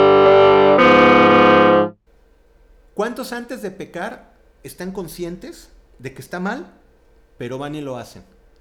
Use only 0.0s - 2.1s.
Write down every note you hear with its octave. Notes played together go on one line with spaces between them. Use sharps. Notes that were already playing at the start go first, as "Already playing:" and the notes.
Already playing: G2 D3 G3
D4
G#2 F3 B3
B3